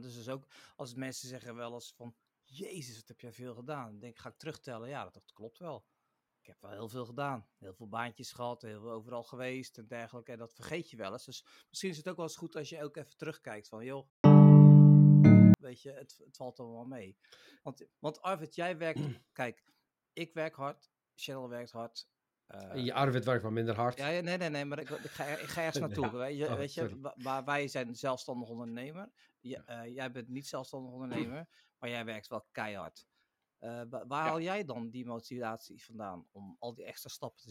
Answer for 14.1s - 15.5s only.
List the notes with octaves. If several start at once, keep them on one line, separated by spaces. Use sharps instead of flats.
D3 G3 D4
A2 F#3 A3 D#4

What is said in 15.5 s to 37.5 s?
weet je, het, het valt allemaal mee. Want, want Arvid, jij werkt, kijk, ik werk hard, Cheryl werkt hard. Eh, je Arvid werkt wel minder hard. ja, ja, nee, nee, nee, maar ik, ik, ga, ik ga ergens naartoe. Ja. Weet je, Oh, weet je waar wij zijn zelfstandig ondernemer. Je- eh, jij bent niet zelfstandig ondernemer, maar jij werkt wel keihard. Eh, wa- waar haal jij dan die motivatie vandaan om al die extra stappen te